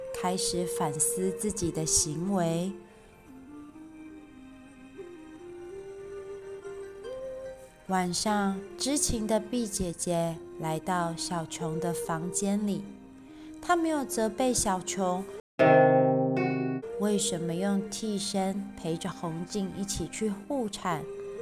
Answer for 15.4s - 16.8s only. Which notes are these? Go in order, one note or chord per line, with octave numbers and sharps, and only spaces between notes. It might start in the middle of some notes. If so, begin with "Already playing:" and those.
C3 D#3
F#4